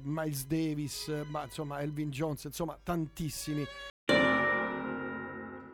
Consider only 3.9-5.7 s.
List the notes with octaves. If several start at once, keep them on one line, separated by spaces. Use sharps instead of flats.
F#1 D2 C4 A#4 D5